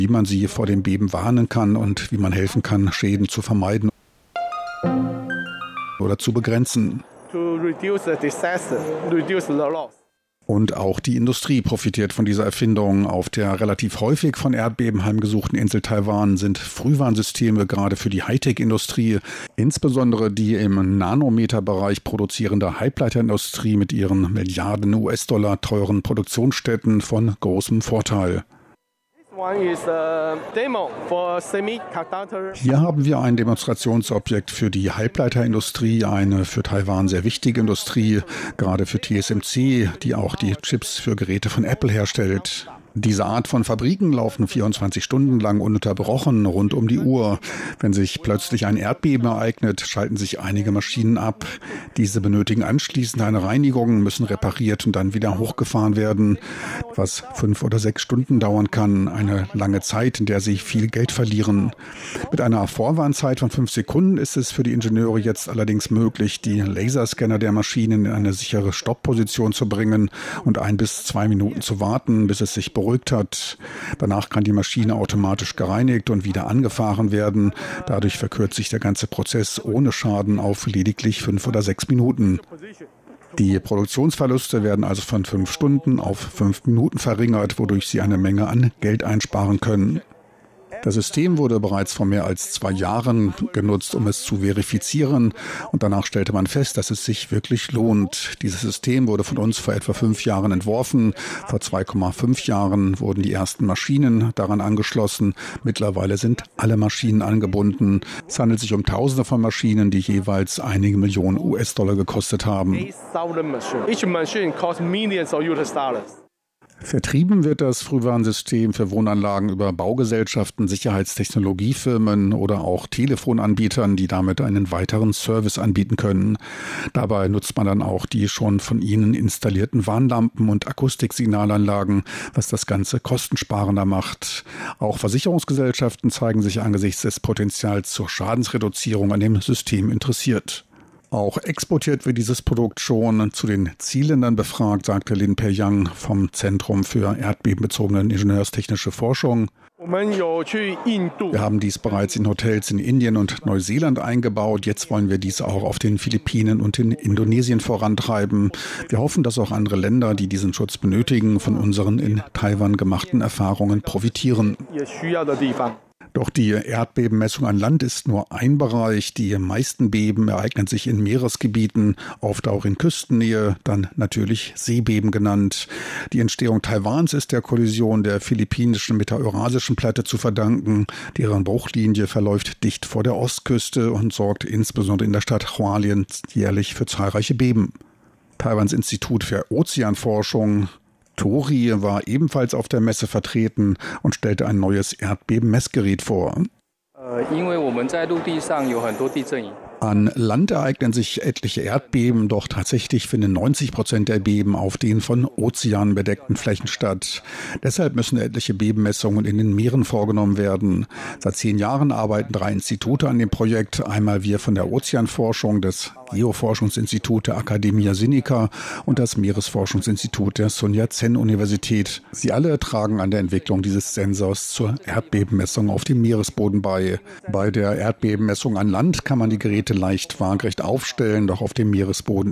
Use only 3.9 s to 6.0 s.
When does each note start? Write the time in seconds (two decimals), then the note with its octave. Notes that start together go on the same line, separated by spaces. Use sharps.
4.36 F5
4.52 D#6
4.67 F6
4.83 A#2 F3 C4
5.30 G6
5.46 F6
5.61 D#6
5.77 D6